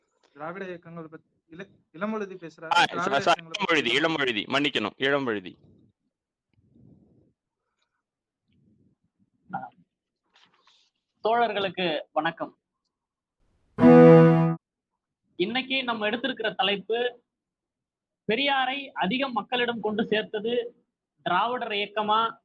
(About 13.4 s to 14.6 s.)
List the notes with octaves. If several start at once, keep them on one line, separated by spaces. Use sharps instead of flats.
E3 B3